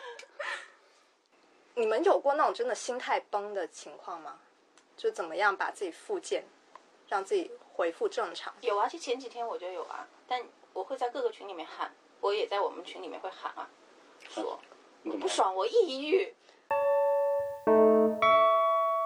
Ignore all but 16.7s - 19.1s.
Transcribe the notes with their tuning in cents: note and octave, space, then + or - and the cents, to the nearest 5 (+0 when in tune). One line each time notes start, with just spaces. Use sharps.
C#5 +30 A5 +15
A3 +0 D#4 +0
E5 +0 C#6 +25